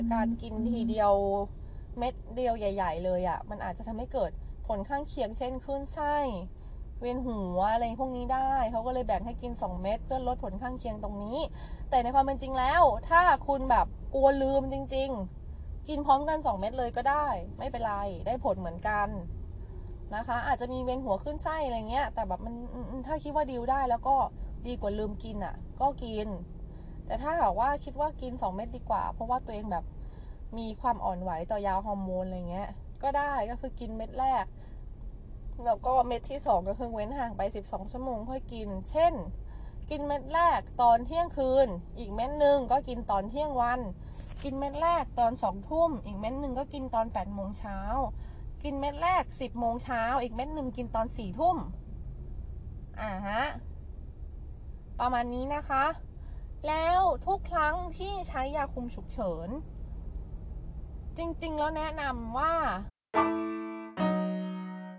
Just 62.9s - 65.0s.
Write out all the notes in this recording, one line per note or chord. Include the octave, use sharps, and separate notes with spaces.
A3 E4 A5 D6
F#3 D#4